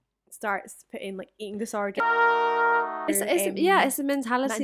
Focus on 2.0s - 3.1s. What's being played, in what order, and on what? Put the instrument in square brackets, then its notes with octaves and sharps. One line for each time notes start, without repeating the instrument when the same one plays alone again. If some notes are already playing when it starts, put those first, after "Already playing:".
Already playing: [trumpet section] A3 D#4 F#4 A#4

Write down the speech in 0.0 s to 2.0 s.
starts putting like eating disorder.